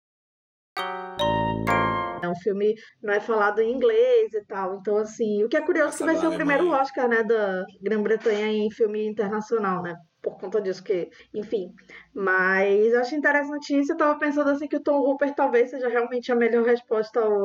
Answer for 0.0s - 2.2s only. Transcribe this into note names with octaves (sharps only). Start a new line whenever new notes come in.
F#3 G4 F#5 D#6 G7
A1 D5 A#5 C6
F2 A#3 C#5 C6 C7 D7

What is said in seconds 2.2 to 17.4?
É um filme não é falado em inglês e tal. Então, assim, o que é curioso Essa que vai ser o primeiro Oscar, né, da Grã-Bretanha em filme internacional, né? por conta disso, que, enfim. Mas acho interessante isso. Eu tava pensando assim que o Tom Hooper talvez seja realmente a melhor resposta ao